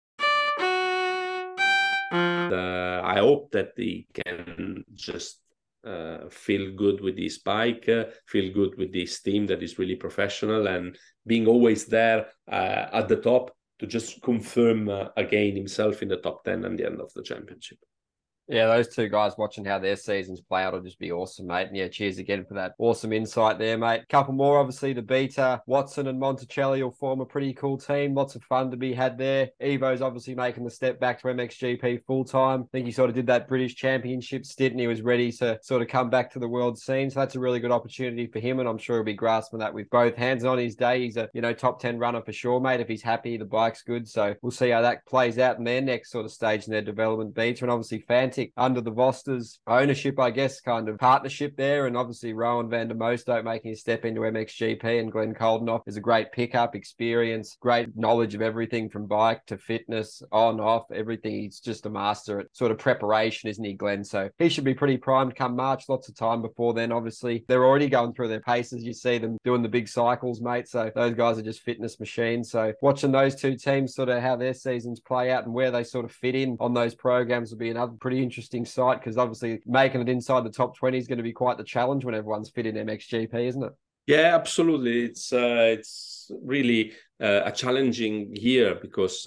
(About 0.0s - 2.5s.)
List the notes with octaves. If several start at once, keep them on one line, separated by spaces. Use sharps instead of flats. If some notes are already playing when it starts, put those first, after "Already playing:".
D5
F#4
G5
F3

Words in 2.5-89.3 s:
uh, I hope that he can just uh, feel good with this bike, uh, feel good with this team that is really professional, and being always there uh, at the top to just confirm uh, again himself in the top 10 at the end of the championship. Yeah, those two guys watching how their seasons play out will just be awesome, mate. And yeah, cheers again for that awesome insight there, mate. Couple more, obviously, the beta. Watson and Monticelli will form a pretty cool team. Lots of fun to be had there. Ivo's obviously making the step back to MXGP full time. I think he sort of did that British Championship stint and he was ready to sort of come back to the world scene. So that's a really good opportunity for him. And I'm sure he'll be grasping that with both hands on his day. He's a, you know, top 10 runner for sure, mate. If he's happy, the bike's good. So we'll see how that plays out in their next sort of stage in their development beta. And obviously, Under the Vosters ownership, I guess, kind of partnership there. And obviously, Roan van der Moosdijk making a step into MXGP and Glenn Coldenhoff is a great pickup experience, great knowledge of everything from bike to fitness, on, off, everything. He's just a master at sort of preparation, isn't he, Glenn? So he should be pretty primed come March. Lots of time before then, obviously. They're already going through their paces. You see them doing the big cycles, mate. So those guys are just fitness machines. So watching those two teams, sort of how their seasons play out and where they sort of fit in on those programs will be another pretty interesting sight because obviously making it inside the top 20 is going to be quite the challenge when everyone's fit in MXGP, isn't it? Yeah, absolutely. It's uh, it's really uh, a challenging year because